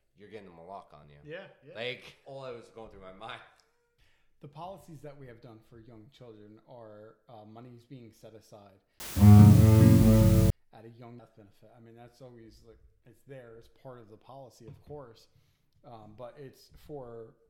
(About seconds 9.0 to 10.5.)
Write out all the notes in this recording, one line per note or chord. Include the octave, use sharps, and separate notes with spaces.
E2 G#2
C3 F3 A3 D4
F2 A2
C3 F3 A#3 C#4
G1 A2
F#2 C#3 F#3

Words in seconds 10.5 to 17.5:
at a young death benefit. I mean, that's always like it's there as part of the policy, of course, um, but it's for